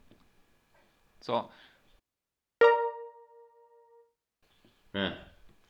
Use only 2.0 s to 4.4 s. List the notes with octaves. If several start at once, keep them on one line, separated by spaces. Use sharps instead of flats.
A#4 D5 A#5